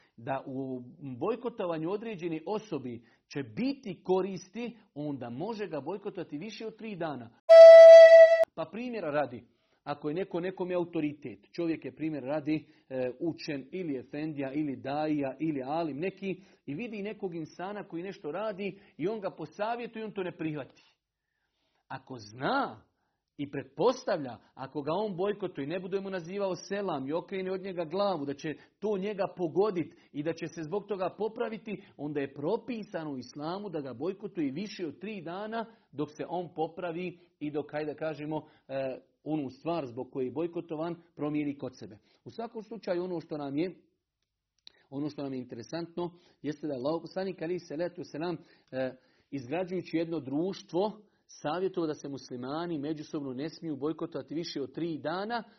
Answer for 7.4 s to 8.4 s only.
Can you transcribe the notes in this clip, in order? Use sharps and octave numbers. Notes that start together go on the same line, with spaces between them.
E5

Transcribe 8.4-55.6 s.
Pa primjera radi, ako je neko nekom je autoritet, čovjek je primjer radi e, učen ili efendija ili daija ili alim neki i vidi nekog insana koji nešto radi i on ga posavjetuje i on to ne prihvati. Ako zna i pretpostavlja, ako ga on bojkotuje i ne bude mu nazivao selam i okrene od njega glavu, da će to njega pogoditi i da će se zbog toga popraviti, onda je propisano u islamu da ga bojkotuje više od tri dana dok se on popravi i dok, hajde da kažemo, e, onu stvar zbog koje je bojkotovan promijeni kod sebe. U svakom slučaju ono što nam je ono što nam je interesantno jeste da Allah poslanik ali se letu selam izgrađujući jedno društvo savjetovao da se muslimani međusobno ne smiju bojkotovati više od tri dana,